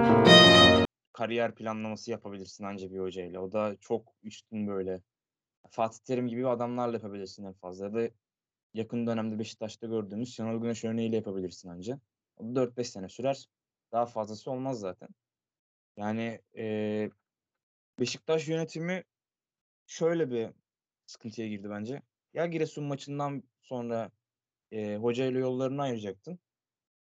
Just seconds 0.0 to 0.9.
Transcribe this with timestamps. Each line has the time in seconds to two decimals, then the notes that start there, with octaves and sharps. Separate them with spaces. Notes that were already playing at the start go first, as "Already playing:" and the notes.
Already playing: C3 A#3
0.09 A2
0.26 F3 D#5
0.44 F#2
0.61 A#3